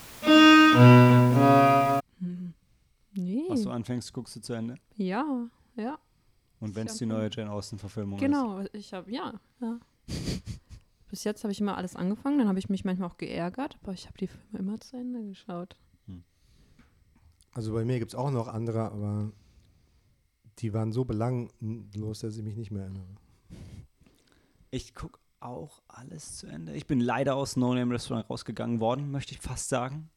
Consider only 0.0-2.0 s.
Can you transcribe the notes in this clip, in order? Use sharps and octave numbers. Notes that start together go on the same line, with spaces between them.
D#4
B2
C#3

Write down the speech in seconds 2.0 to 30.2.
Hm. Nee. Was du anfängst, guckst du zu Ende. Ja, ja. Und wenn es die neue Jane Austen-Verfilmung ist. Genau, ich habe, ja, ja. Bis jetzt habe ich immer alles angefangen, dann habe ich mich manchmal auch geärgert, aber ich habe die Filme immer zu Ende geschaut. Also bei mir gibt es auch noch andere, aber die waren so belanglos, dass ich mich nicht mehr erinnere. Ich gucke auch alles zu Ende. Ich bin leider aus No Name Restaurant rausgegangen worden, möchte ich fast sagen.